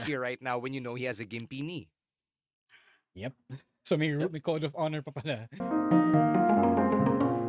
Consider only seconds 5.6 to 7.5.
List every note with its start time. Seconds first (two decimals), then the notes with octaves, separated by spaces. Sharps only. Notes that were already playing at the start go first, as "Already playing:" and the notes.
Already playing: F#3 A#3 C4
5.71 D#4
5.91 F3 D#4
6.14 D#3 A#3
6.34 F#3 F4
6.49 G#3
6.57 F#2
6.63 A#3
6.77 G#3 C4
6.92 G#3
6.99 C#3
7.06 A#3
7.20 A#2 C#4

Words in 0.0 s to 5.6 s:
here, right now, when you know he has a gimpy knee? Yep. So may, may code of honor pa pala